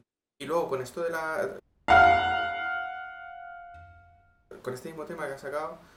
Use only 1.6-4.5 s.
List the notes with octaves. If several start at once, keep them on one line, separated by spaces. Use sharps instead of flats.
F5 F#5 F6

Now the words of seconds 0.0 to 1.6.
y luego con esto de la.